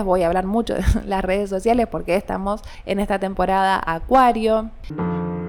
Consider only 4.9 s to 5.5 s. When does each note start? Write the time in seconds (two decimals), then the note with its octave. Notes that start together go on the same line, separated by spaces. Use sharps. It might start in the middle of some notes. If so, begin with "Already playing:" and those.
Already playing: D3 D#3
4.98 F2 F3